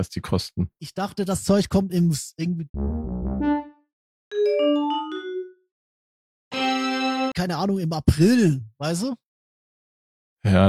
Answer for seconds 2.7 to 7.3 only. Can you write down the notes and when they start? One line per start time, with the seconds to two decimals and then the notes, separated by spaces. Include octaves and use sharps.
2.74 C#2
2.87 D#2
3.04 B1
3.22 C2
3.40 D4
4.32 G#4
4.46 D5
4.59 D4
4.76 A5
4.90 D#4
5.12 F#4
6.53 C4 G4 E6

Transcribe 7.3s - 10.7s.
keine Ahnung, im April, weißt du? Ja,